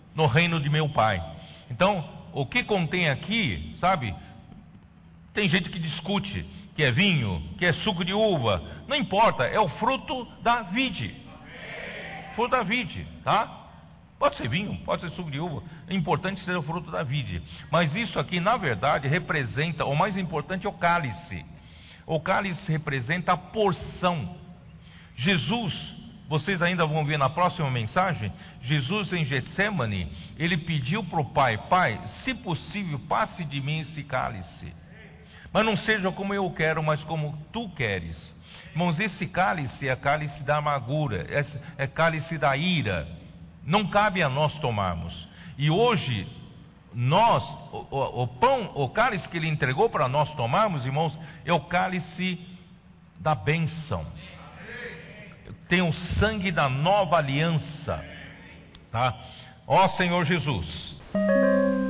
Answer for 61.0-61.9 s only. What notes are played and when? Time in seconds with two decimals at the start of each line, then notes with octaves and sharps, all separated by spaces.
61.14 G3 D#5
61.29 C#5
61.35 C4
61.43 C5
61.57 C4